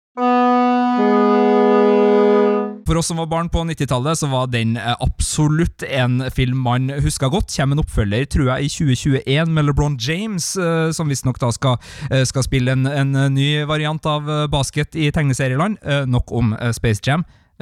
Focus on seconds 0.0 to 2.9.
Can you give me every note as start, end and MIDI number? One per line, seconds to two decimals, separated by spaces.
0.17 2.78 59
0.98 2.83 56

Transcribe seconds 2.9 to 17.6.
For oss som var barn på 90-tallet, så var den eh, absolutt en film man huska godt. Kommer en oppfølger, tror jeg, i 2021 med LeBron James, eh, som visstnok da skal, eh, skal spille en, en ny variant av basket i tegneserieland. Nok om Space Jam.